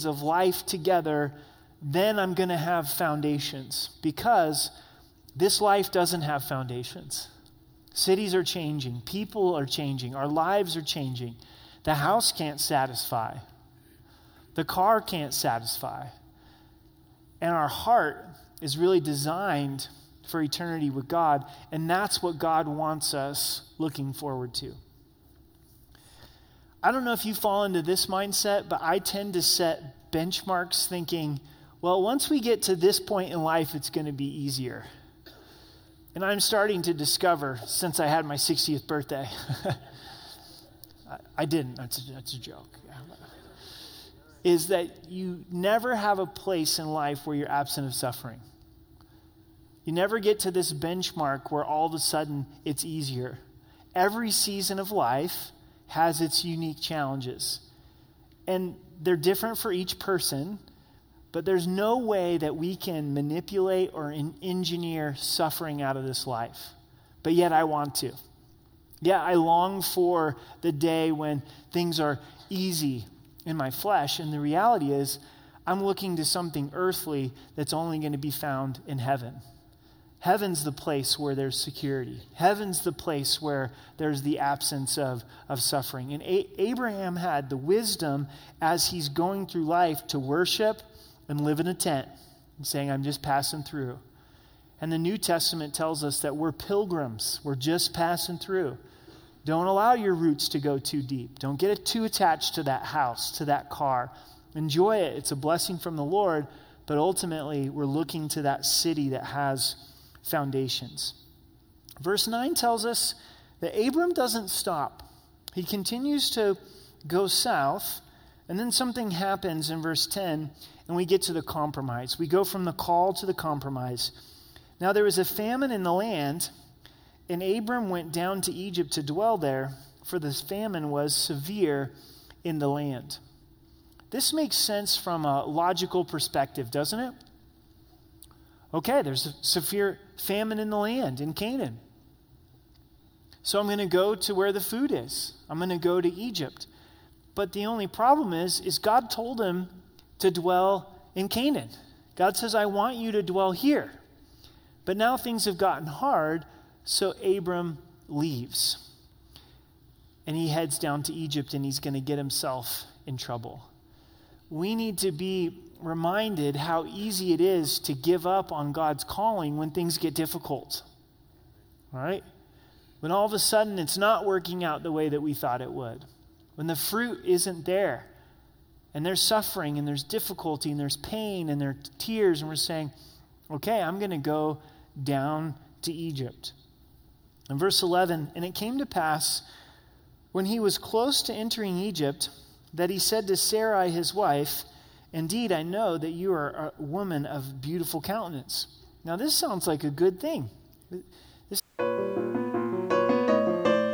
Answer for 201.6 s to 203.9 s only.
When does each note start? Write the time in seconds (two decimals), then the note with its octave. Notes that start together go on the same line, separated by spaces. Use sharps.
201.79 A#2 B4 C#5
201.98 G3
202.16 A#2
202.35 B3
202.54 A#2
202.72 F#3
202.90 A#2 B4 C#5
203.09 B3
203.28 A2 C#5 D#5
203.47 F3
203.65 A2 C5 D5